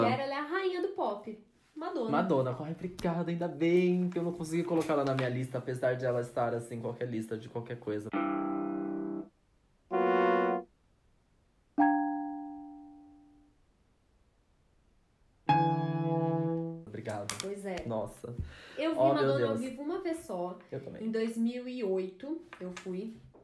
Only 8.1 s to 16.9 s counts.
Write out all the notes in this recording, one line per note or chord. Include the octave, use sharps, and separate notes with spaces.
G2 E3
F#3 A#3 B3 F4 F#4
D4 F5 G5 A#5 G#6
D3 E3 G#5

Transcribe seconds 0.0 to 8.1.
mulher, ela é a rainha do pop. Madonna. Madonna, ai, obrigado, ainda bem que eu não consegui colocar ela na minha lista, apesar de ela estar assim, em qualquer lista de qualquer coisa.